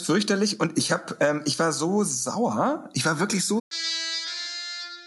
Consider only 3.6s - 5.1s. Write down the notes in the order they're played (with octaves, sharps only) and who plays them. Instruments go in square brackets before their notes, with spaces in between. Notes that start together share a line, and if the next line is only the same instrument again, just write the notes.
[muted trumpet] E4
F4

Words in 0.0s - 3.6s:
fürchterlich und ich habe, ähm, ich war so sauer, ich war wirklich so